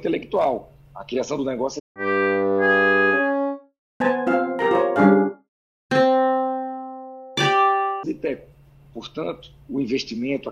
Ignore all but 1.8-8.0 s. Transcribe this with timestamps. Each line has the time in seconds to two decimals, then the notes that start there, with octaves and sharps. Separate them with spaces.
1.98 G2 G4
2.59 G#4
3.13 C#4
4.00 B3 C5 G#5 A5
4.27 C4 F4 F5
4.59 G4 A#4 A#5
4.71 F4 C5 C#5
4.96 G3 C#4 D4 G#4 F5
5.91 C4
7.37 G4 D5 D6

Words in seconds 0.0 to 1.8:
intelectual, a criação do negócio